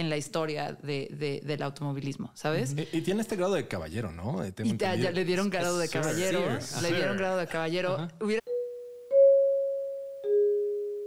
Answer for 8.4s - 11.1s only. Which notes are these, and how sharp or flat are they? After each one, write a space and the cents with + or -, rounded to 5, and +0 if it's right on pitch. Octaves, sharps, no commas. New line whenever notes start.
B4 -25
C#5 -15
G#4 -15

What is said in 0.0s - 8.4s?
en la historia de, del automovilismo, ¿sabes? Y, tiene este grado de caballero, ¿no? y ya le dieron grado de caballero. Le dieron grado de caballero. Hubiera